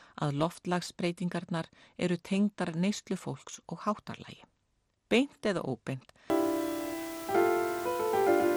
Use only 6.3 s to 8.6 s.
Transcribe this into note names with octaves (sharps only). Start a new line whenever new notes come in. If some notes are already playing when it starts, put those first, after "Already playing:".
Already playing: D4 E4 F4 G4
G4
F4 A4
B4
A4
G4
D4 F4
F4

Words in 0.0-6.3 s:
að loftlagsbreytingarnar eru tengdar neyslu fólks og hátarlægi. beint eða óbeint